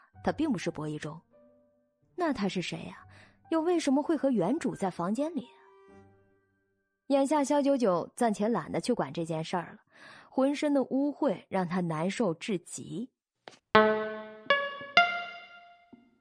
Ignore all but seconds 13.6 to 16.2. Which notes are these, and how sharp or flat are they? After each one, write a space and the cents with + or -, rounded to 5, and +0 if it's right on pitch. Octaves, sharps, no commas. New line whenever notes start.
A3 -35
C#5 +25
F5 -5